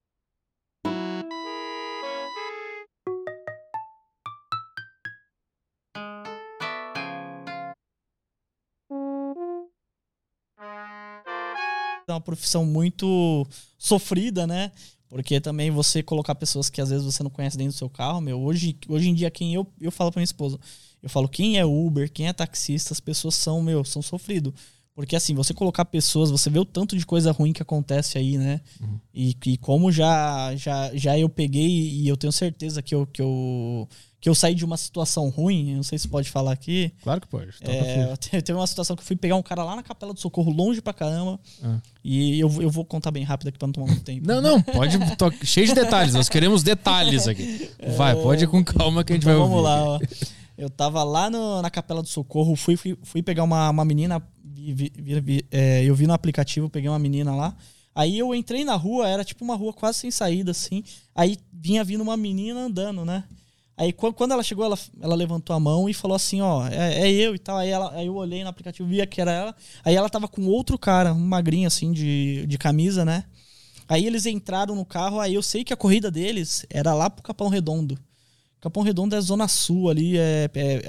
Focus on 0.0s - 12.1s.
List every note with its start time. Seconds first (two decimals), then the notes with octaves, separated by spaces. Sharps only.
0.85 F#3 E4
1.31 B5
1.45 G#4 A#4
2.03 A#3 C#4 C#5
2.36 G#4 A4
3.07 F#4
3.27 D#5
3.47 D#5
3.74 A5
4.26 D6
4.52 E6
4.77 G6
5.05 G#6
5.95 G#3
6.25 A4
6.60 B3 F#4 D5 E5 A5
6.95 C#3 F3 G5 G#5
7.47 F4
8.91 C#4
9.36 F4
10.60 G#3
11.26 A3 F4 A#4 C5 D5
11.55 F#4 G4 G#5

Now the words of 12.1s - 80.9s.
É uma profissão muito sofrida, né? Porque também você colocar pessoas que às vezes você não conhece dentro do seu carro, meu. Hoje, hoje em dia, quem eu, eu falo pra minha esposa, Eu falo, quem é Uber, quem é taxista, as pessoas são, meu, são sofridos. Porque assim, você colocar pessoas, você vê o tanto de coisa ruim que acontece aí, né? Uhum. E, e como já, já, já eu peguei e eu tenho certeza que eu, que eu que eu saí de uma situação ruim, não sei se pode falar aqui. Claro que pode. É, teve uma situação que eu fui pegar um cara lá na Capela do Socorro, longe pra caramba. Ah. E eu, eu vou contar bem rápido aqui pra não tomar muito tempo. Não, não, pode. Tô cheio de detalhes, nós queremos detalhes aqui. Vai, pode ir com calma que a gente então vai vamos ouvir. Vamos lá, ó. Eu tava lá no, na Capela do Socorro, fui, fui, fui pegar uma, uma menina, vi, vi, vi, é, eu vi no aplicativo, peguei uma menina lá. Aí eu entrei na rua, era tipo uma rua quase sem saída, assim. Aí vinha vindo uma menina andando, né? Aí quando ela chegou, ela, ela levantou a mão e falou assim, ó, é, é eu e tal. Aí, ela, aí eu olhei no aplicativo, via que era ela. Aí ela tava com outro cara, um magrinho assim, de, de camisa, né? Aí eles entraram no carro, aí eu sei que a corrida deles era lá pro Capão Redondo. Capão Redondo é zona sul ali, é, é,